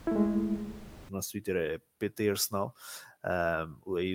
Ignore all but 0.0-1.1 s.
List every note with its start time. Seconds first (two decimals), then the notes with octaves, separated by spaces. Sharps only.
0.07 E4
0.11 A3
0.16 G#3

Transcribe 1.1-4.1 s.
o nosso Twitter é PT Arsenal, uh, aí